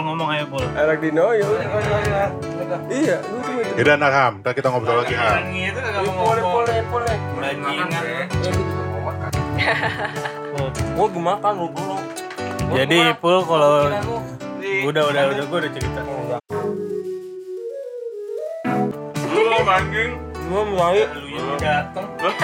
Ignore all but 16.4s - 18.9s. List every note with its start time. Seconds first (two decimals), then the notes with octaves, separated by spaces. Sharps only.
16.50 G#2 D#3 F#3 G#4
16.64 F#4
16.77 G#4
16.90 F#4
17.04 F#4
17.21 F#4
17.39 F#4
17.57 A#4
17.70 C#5
17.83 B4
17.98 A#4
18.11 G#4
18.28 A#4
18.38 D#5
18.47 E5
18.64 C#3 G#3 B3 E4 F#5